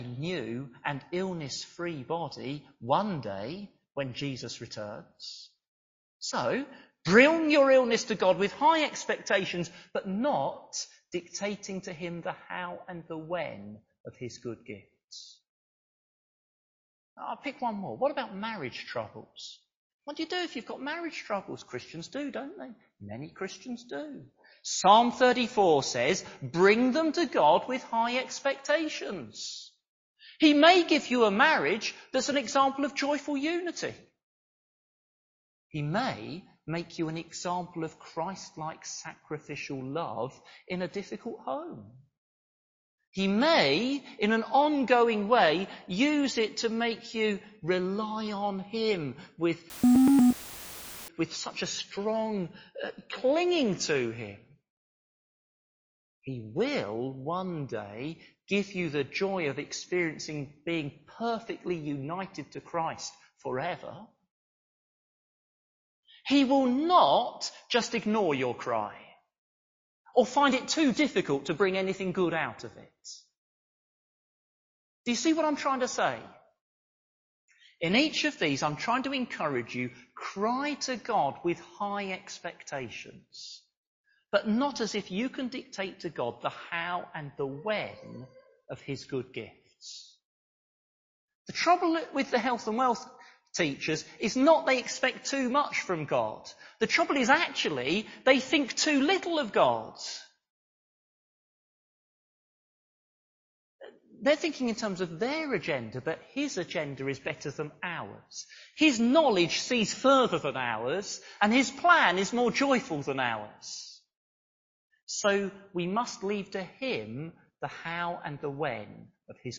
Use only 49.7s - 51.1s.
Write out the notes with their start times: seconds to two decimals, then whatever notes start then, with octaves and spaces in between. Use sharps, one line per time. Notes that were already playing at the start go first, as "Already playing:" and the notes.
49.84 B3
49.96 C4
50.08 C#4
50.19 B3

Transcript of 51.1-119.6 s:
with such a strong uh, clinging to Him. He will one day give you the joy of experiencing being perfectly united to Christ forever. He will not just ignore your cry or find it too difficult to bring anything good out of it. Do you see what I'm trying to say? In each of these, I'm trying to encourage you, cry to God with high expectations, but not as if you can dictate to God the how and the when of His good gifts. The trouble with the health and wealth teachers is not they expect too much from God. The trouble is actually they think too little of God. they're thinking in terms of their agenda, but his agenda is better than ours. His knowledge sees further than ours, and his plan is more joyful than ours. So we must leave to him the how and the when of his